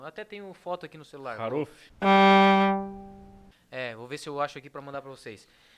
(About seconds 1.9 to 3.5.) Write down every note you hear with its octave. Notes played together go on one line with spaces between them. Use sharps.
G3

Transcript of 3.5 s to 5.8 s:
É, vou ver se eu acho aqui pra mandar pra vocês.